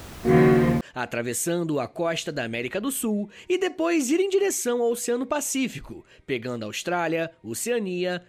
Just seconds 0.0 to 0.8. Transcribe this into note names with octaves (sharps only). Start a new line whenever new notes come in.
D#2 C#3 F3 A#3 F#4